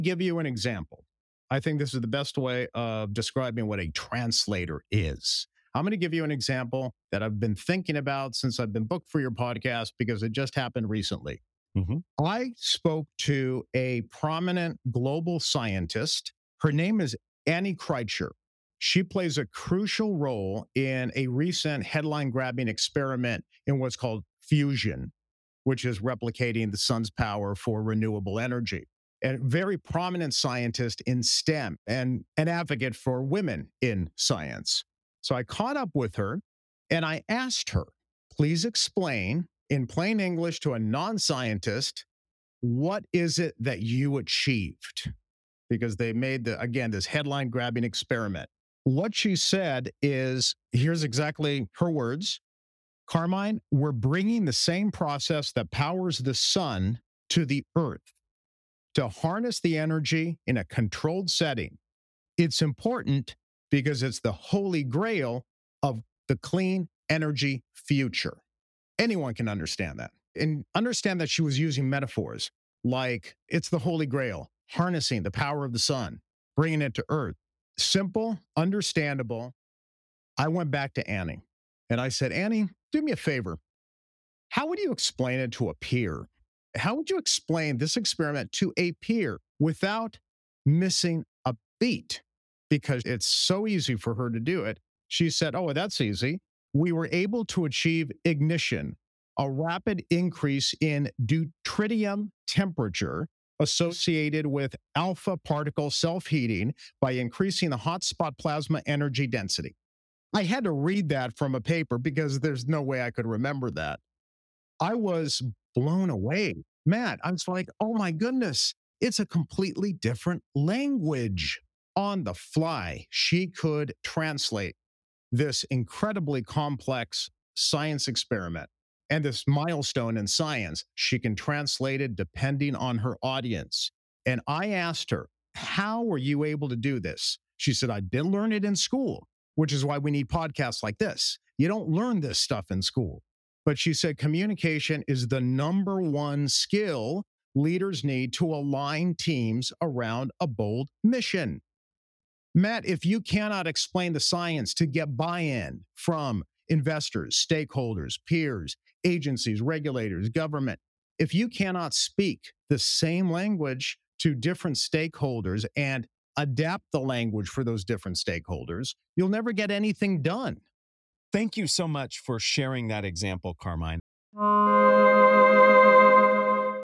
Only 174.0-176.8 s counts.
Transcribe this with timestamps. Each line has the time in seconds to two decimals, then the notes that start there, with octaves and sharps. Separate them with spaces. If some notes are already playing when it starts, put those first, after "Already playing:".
174.36 G#3
174.71 C5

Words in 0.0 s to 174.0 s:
give you an example. I think this is the best way of describing what a translator is. I'm going to give you an example that I've been thinking about since I've been booked for your podcast because it just happened recently. Mm-hmm. I spoke to a prominent global scientist. Her name is Annie Kritcher. She plays a crucial role in a recent headline grabbing experiment in what's called fusion, which is replicating the sun's power for renewable energy a very prominent scientist in STEM and an advocate for women in science. So I caught up with her and I asked her, please explain in plain English to a non scientist, what is it that you achieved? Because they made the, again, this headline grabbing experiment. What she said is here's exactly her words Carmine, we're bringing the same process that powers the sun to the earth to harness the energy in a controlled setting. It's important because it's the holy grail of the clean energy future. Anyone can understand that. And understand that she was using metaphors like it's the holy grail, harnessing the power of the sun, bringing it to earth. Simple, understandable. I went back to Annie and I said, Annie, do me a favor. How would you explain it to a peer how would you explain this experiment to a peer without missing a beat? Because it's so easy for her to do it. She said, Oh, that's easy. We were able to achieve ignition, a rapid increase in deuterium temperature associated with alpha particle self heating by increasing the hotspot plasma energy density. I had to read that from a paper because there's no way I could remember that. I was blown away. Matt, I was like, oh my goodness, It's a completely different language. On the fly, she could translate this incredibly complex science experiment and this milestone in science. She can translate it depending on her audience. And I asked her, How were you able to do this? She said, I didn't learn it in school, which is why we need podcasts like this. You don't learn this stuff in school. But she said, communication is the number one skill leaders need to align teams around a bold mission. Matt, if you cannot explain the science to get buy in from investors, stakeholders, peers, agencies, regulators, government, if you cannot speak the same language to different stakeholders and adapt the language for those different stakeholders, you'll never get anything done. Thank you so much for sharing that example, Carmine.